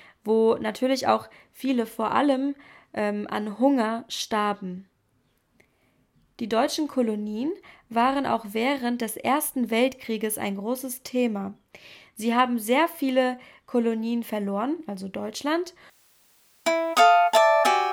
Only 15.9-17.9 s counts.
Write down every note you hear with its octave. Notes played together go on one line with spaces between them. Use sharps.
E4
A4 F5 C#6 D#6
D5 E5 A5
F#4 G4 E5 G#5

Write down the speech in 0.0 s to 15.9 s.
wo natürlich auch viele vor allem ähm, an Hunger starben. Die deutschen Kolonien waren auch während des Ersten Weltkrieges ein großes Thema. Sie haben sehr viele Kolonien verloren, also Deutschland,